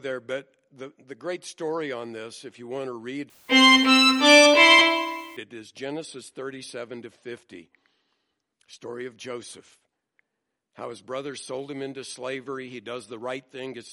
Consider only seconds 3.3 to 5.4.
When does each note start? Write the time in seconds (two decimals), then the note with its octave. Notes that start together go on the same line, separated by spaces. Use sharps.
3.50 C4 C6
3.85 C4 E6
4.21 D4 D6
4.55 E4 C6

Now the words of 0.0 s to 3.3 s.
there, but the, the great story on this, if you want to read